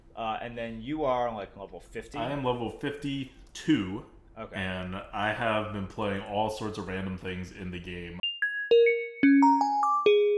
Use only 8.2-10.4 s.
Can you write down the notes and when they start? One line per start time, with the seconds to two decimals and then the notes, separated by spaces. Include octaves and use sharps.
8.23 F7
8.42 G#6
8.71 A#4
8.86 C#7
9.23 C#4
9.42 A#5
9.61 G#5
9.83 D6
10.06 G#4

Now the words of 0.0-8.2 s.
Uh, and then you are like level fifty. I am level fifty-two. Okay. And I have been playing all sorts of random things in the game.